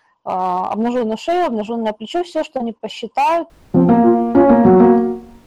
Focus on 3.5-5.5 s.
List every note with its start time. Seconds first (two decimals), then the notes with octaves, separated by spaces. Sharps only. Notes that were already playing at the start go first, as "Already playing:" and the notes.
3.74 F3 C4
3.89 A#3
4.04 F4
4.35 C#4 F4
4.49 A#3
4.65 F#3 F#4
4.80 A#3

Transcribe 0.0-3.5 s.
а, обнаженную шею, обнаженное плечо, все, что они посчитают